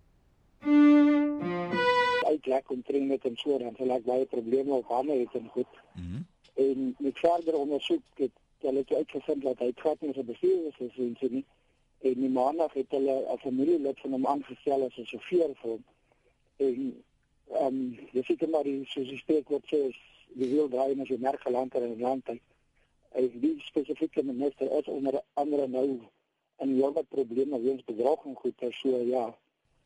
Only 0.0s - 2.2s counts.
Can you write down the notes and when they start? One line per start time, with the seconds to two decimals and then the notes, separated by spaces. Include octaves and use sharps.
0.63 D4
1.41 F3
1.75 B4